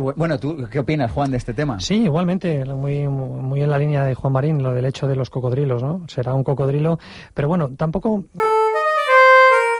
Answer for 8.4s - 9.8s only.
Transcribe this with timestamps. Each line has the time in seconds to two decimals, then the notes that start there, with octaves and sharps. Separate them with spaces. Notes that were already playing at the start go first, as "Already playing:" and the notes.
Already playing: A4
8.75 D#5
8.86 D#5
8.97 D5
9.08 C5
9.51 A#4